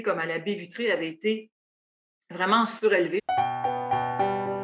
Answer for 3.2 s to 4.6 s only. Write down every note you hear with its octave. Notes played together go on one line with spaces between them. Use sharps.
F#5
B2 G5
B3 G5
B2 G5
G3 G5
G3